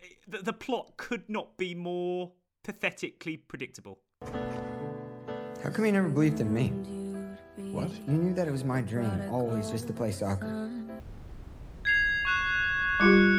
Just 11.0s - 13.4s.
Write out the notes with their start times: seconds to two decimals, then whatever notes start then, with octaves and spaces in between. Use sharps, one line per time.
11.85 G#6 C7 F7
12.25 C#6 F#6 E7
13.00 G3 F4 G4 F#6 C#7